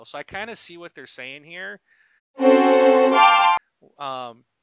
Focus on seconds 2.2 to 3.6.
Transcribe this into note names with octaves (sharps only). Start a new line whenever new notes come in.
C4 C#4 F#4 A4 C5
F5 G5 A5 C6 D6 F6